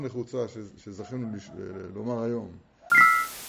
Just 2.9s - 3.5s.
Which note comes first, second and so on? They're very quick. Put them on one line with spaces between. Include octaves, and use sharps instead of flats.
F6 C7 B6 E6